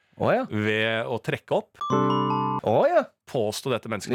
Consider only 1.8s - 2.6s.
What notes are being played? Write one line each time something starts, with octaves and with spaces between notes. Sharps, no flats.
D6
C3 G3 D4 A4 C6
B5
A5